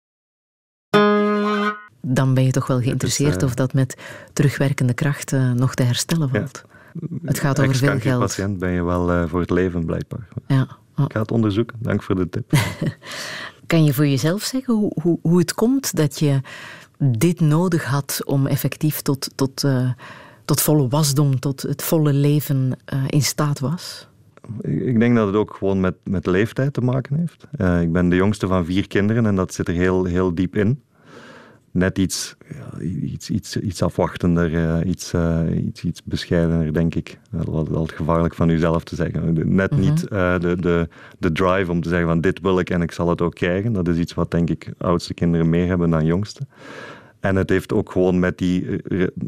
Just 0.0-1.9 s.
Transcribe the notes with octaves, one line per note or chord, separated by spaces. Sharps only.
G#3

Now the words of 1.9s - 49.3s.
Dan ben je toch wel geïnteresseerd eh, of dat met terugwerkende kracht eh, nog te herstellen valt. Het gaat over veel geld. patiënt ben je wel eh, voor het leven, blijkbaar. Ja. Ik ga het onderzoeken. Dank voor de tip. Kan je voor jezelf zeggen hoe, hoe, hoe het komt dat je dit nodig had om effectief tot, tot, tot volle wasdom, tot het volle leven in staat was? Ik denk dat het ook gewoon met, met leeftijd te maken heeft. Ik ben de jongste van vier kinderen en dat zit er heel, heel diep in. Net iets, ja, iets, iets, iets afwachtender, eh, iets, eh, iets, iets bescheidener, denk ik. Wel wel- wel gevaarlijk van uzelf te zeggen. Net Mhm. niet eh, de, de, de drive om te zeggen van dit wil ik en ik zal het ook krijgen. Dat is iets wat denk ik oudste kinderen meer hebben dan jongste. En het heeft ook gewoon met die re-